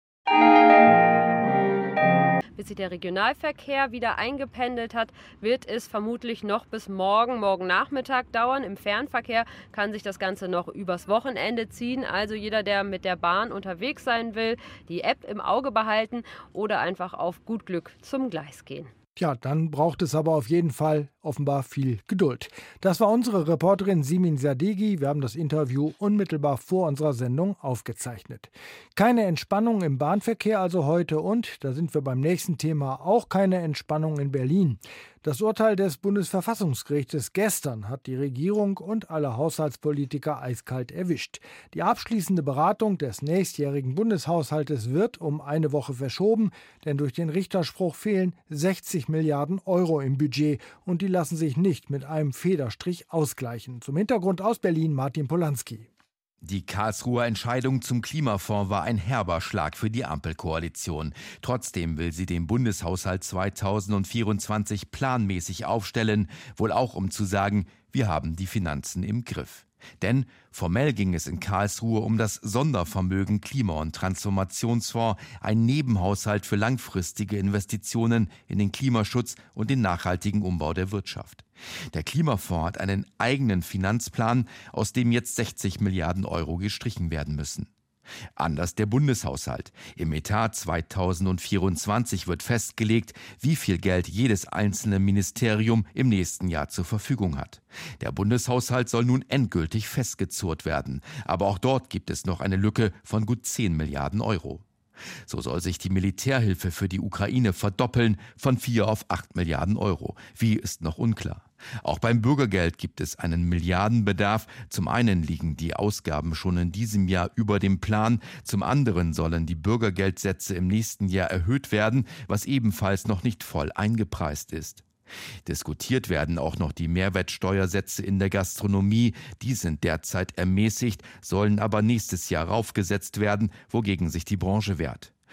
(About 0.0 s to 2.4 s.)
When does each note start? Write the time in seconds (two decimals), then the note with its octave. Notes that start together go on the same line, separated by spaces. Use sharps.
0.27 A#3 D#4 G#4 G5 A#5
0.41 F5 G#5
0.55 F5 G#5
0.70 D#5 G5
0.84 A#2 F3 A#3
1.41 C#3 G3 C4 G4 A#4
1.97 C#3 F3 C4 D#5 G5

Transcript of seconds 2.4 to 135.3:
Bis sich der Regionalverkehr wieder eingependelt hat, wird es vermutlich noch bis morgen, morgen Nachmittag dauern. Im Fernverkehr kann sich das Ganze noch übers Wochenende ziehen. Also jeder, der mit der Bahn unterwegs sein will, die App im Auge behalten oder einfach auf gut Glück zum Gleis gehen. Ja, dann braucht es aber auf jeden Fall offenbar viel Geduld. Das war unsere Reporterin Simin Sadegi. Wir haben das Interview unmittelbar vor unserer Sendung aufgezeichnet. Keine Entspannung im Bahnverkehr also heute und, da sind wir beim nächsten Thema, auch keine Entspannung in Berlin. Das Urteil des Bundesverfassungsgerichtes gestern hat die Regierung und alle Haushaltspolitiker eiskalt erwischt. Die abschließende Beratung des nächstjährigen Bundeshaushaltes wird um eine Woche verschoben, denn durch den Richterspruch fehlen 60 Milliarden Euro im Budget und die lassen sich nicht mit einem Federstrich ausgleichen. Zum Hintergrund aus Berlin Martin Polanski. Die Karlsruher Entscheidung zum Klimafonds war ein herber Schlag für die Ampelkoalition. Trotzdem will sie den Bundeshaushalt 2024 planmäßig aufstellen, wohl auch um zu sagen, wir haben die Finanzen im Griff. Denn formell ging es in Karlsruhe um das Sondervermögen Klima- und Transformationsfonds, ein Nebenhaushalt für langfristige Investitionen in den Klimaschutz und den nachhaltigen Umbau der Wirtschaft. Der Klimafonds hat einen eigenen Finanzplan, aus dem jetzt 60 Milliarden Euro gestrichen werden müssen. Anders der Bundeshaushalt. Im Etat 2024 wird festgelegt, wie viel Geld jedes einzelne Ministerium im nächsten Jahr zur Verfügung hat. Der Bundeshaushalt soll nun endgültig festgezurrt werden. Aber auch dort gibt es noch eine Lücke von gut 10 Milliarden Euro. So soll sich die Militärhilfe für die Ukraine verdoppeln von 4 auf 8 Milliarden Euro. Wie ist noch unklar. Auch beim Bürgergeld gibt es einen Milliardenbedarf. Zum einen liegen die Ausgaben schon in diesem Jahr über dem Plan, zum anderen sollen die Bürgergeldsätze im nächsten Jahr erhöht werden, was ebenfalls noch nicht voll eingepreist ist. Diskutiert werden auch noch die Mehrwertsteuersätze in der Gastronomie. Die sind derzeit ermäßigt, sollen aber nächstes Jahr raufgesetzt werden, wogegen sich die Branche wehrt.